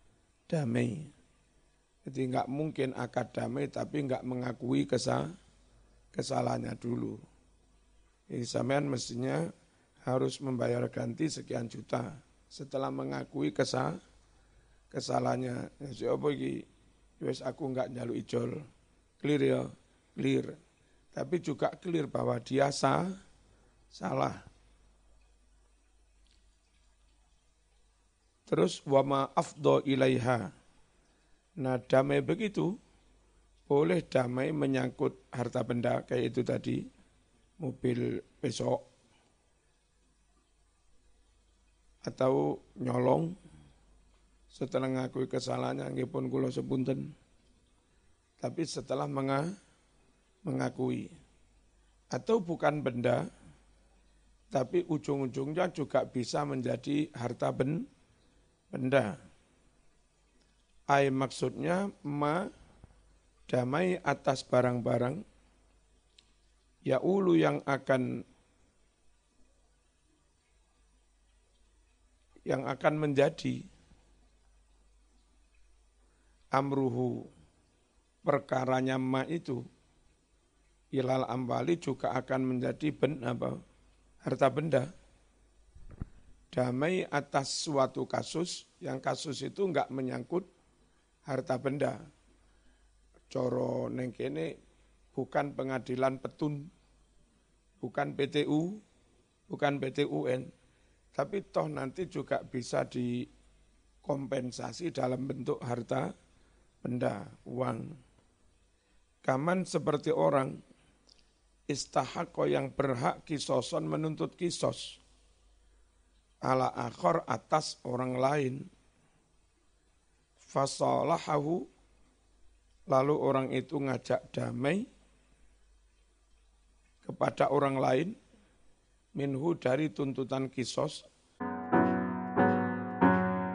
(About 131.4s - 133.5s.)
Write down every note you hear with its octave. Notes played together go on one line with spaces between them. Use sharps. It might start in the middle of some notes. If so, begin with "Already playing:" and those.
Already playing: F#2 G#3 B3
F#2 F#3 B3 E4
G#2 F#3 B3
F#2 F#3 C#4